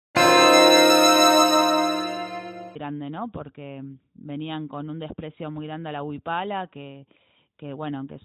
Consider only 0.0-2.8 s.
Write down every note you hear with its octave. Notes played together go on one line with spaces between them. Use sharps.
F#2 A2 D#4 F4 C5 E6